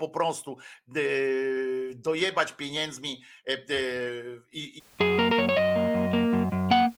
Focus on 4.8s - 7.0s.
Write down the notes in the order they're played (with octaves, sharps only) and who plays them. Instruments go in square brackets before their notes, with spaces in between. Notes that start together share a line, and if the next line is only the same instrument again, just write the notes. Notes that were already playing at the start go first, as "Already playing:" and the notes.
[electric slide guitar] F#2 G#4
A#3 A#4
A#4
F#2 C#5
C#5
F#2 D#5
A#3
F#2
A#3
F#2
F#2
A#3 F#5